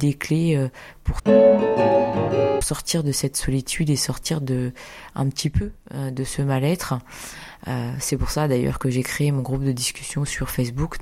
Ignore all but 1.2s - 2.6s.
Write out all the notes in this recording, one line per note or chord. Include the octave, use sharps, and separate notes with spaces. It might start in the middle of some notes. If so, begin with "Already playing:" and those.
G#3 A3 B3 A4 C#5
D#4 A4
A2 A#3 G4 C#5 G#5 A5
B3 A5
G2 A#2 D#3
C#4 G4 G#4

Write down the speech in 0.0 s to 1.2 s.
des clés pour